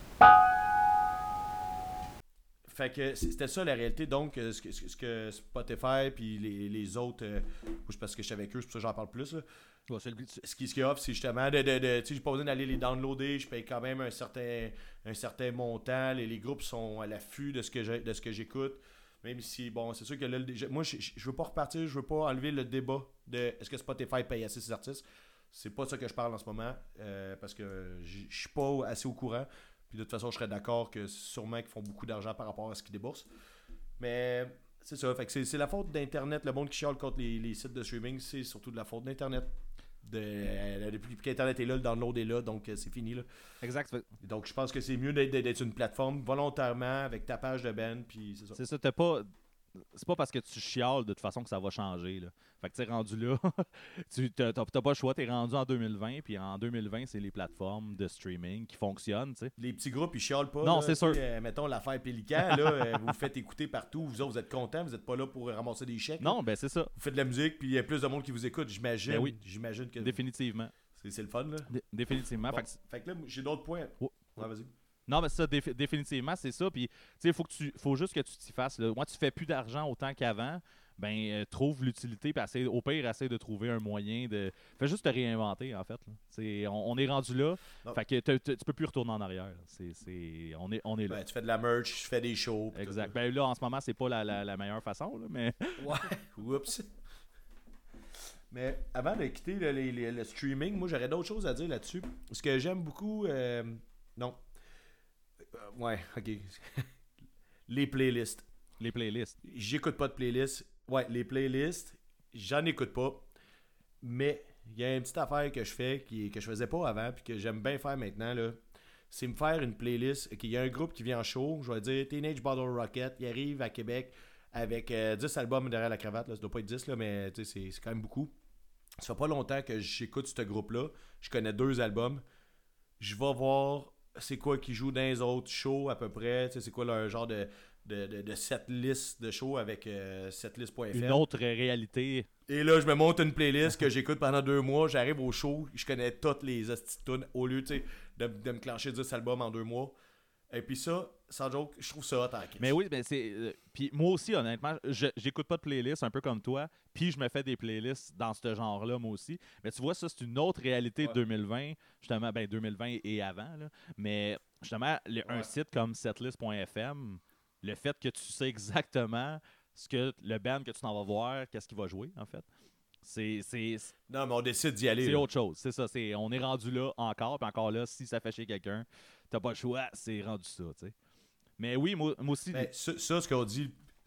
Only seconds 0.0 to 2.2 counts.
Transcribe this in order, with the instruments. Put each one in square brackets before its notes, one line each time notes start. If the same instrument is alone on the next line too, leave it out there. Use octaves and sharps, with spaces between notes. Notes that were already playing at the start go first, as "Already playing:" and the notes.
[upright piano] F#5 G#5 D#6 F#6